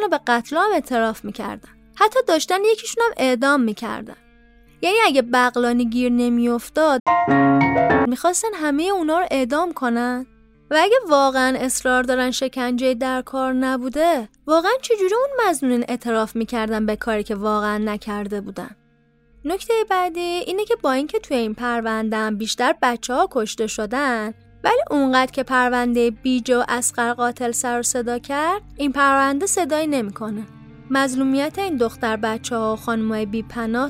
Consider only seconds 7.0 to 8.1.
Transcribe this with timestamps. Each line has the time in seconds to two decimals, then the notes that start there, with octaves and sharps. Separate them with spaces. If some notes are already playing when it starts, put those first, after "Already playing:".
7.07 F5 A#5 C6
7.27 C#3 C#4 F5 A#6
7.61 D#1 A#5 C#7
7.75 B4 E5 F5
7.90 F2 C#4 A6